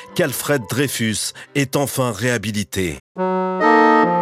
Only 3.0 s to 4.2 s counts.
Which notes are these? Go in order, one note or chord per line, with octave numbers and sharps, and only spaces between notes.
F#3
A#3 D#4 A4 D#5
F3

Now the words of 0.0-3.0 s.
qu'Alfred Dreyfus est enfin réhabilité.